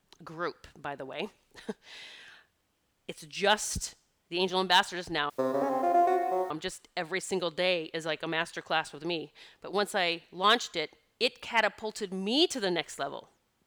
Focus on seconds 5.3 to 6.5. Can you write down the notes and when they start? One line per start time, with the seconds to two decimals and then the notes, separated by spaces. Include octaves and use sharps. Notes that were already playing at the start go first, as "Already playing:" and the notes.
5.38 C3
5.54 C#3
5.63 C#4
5.70 C4
5.83 F4
5.94 F4
6.07 F#4
6.31 F#3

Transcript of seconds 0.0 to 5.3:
group, by the way, it's just the angel ambassadors now.